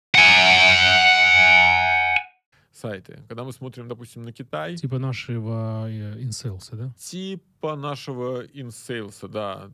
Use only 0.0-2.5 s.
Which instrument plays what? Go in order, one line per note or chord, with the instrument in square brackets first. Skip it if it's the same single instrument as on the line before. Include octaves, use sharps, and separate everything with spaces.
[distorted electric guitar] F#5 G#5